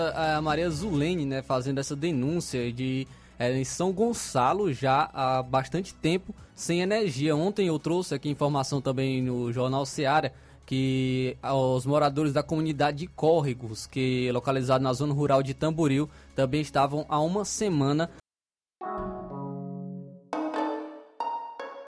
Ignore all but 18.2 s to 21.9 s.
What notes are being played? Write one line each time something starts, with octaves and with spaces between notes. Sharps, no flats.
G#3 E4 F#4
F#3
C#3
D#4
D#4 A4 D5
A#5
C#5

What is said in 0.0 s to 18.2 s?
é a Maria Zulene, né, fazendo essa denúncia de é, em São Gonçalo já há bastante tempo sem energia. Ontem eu trouxe aqui informação também no Jornal Seara que os moradores da comunidade de Córregos, que é localizado na zona rural de Tamboril, também estavam há uma semana